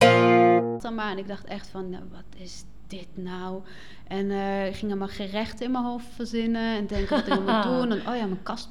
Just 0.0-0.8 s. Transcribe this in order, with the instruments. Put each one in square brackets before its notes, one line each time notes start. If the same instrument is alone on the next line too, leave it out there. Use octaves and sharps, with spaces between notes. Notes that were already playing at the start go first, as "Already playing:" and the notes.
[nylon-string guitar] A#2 A#3 [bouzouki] F3 F4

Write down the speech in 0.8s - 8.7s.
daar maar en ik dacht echt van, nou, wat is dit nou? En eh, ik ging allemaal gerechten in mijn hoofd verzinnen en denken wat ik moet doen. En oh ja, mijn kast